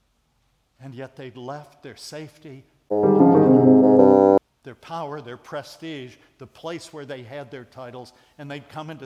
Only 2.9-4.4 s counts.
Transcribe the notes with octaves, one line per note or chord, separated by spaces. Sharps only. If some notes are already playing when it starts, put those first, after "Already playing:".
Already playing: G#2
D#3 G3
C#3 F3
D#3 G3
C3
C3
G#2
G#2
G2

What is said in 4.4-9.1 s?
their power, their prestige, the place where they had their titles, and they'd come into